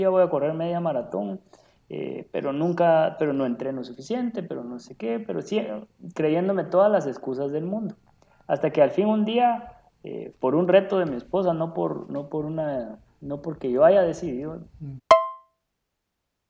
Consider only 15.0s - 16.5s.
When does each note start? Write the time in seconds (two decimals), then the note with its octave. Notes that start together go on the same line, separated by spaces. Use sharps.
15.11 E5 C6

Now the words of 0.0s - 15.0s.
día voy a correr media maratón, eh, pero nunca, pero no entreno suficiente, pero no sé qué, pero sí, creyéndome todas las excusas del mundo. Hasta que al fin un día, eh, por un reto de mi esposa, no por, no por una no porque yo haya decidido,